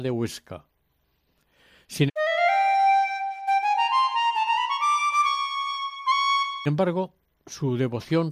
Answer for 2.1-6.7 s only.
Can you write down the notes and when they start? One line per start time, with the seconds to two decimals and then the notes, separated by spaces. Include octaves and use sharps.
2.16 D#5
2.27 E5
2.38 F5
2.49 G5
3.47 G5
3.63 G#5
3.77 A#5
3.91 C6
4.14 A#5
4.35 A5
4.47 A#5
4.57 B5
4.69 C#6
4.81 D6
5.13 D6
5.24 C#6
6.07 C6
6.12 C#6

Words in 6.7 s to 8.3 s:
embargo, su devoción